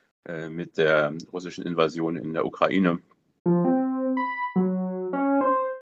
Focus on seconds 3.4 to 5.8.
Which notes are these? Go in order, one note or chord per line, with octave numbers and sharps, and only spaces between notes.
F3
C4
B5
F#3
C#4
C5